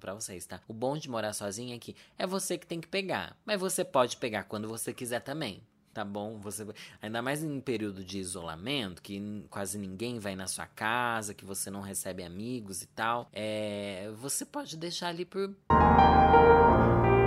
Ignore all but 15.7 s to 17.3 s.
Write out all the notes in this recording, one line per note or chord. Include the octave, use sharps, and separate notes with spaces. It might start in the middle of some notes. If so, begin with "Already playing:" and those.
Already playing: F1 D#2 D#3 A#5 C6
G#5
G5
A#4
A#1 A#2
G4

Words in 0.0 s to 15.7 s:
para vocês, tá? O bom de morar sozinha aqui é você que tem que pegar. Mas você pode pegar quando você quiser também tá bom? Você ainda mais em período de isolamento, que quase ninguém vai na sua casa, que você não recebe amigos e tal, é, você pode deixar ali por